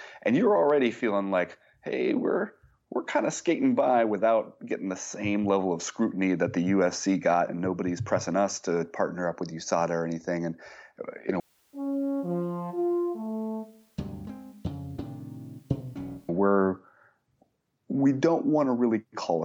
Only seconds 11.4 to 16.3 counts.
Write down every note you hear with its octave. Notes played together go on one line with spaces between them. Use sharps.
C#4
F3
F4
A3
D2 G2 C3 F#3
G#3 C4
F2 C#3
A2 C3 D#3 D4
B2
E1 B1 B2 C#4